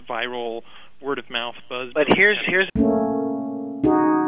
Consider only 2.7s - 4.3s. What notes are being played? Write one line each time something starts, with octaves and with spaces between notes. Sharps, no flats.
A3 A#3 C#4
D#4 F#4 G#4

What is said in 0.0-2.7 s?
viral word of mouth buzz. But here's here's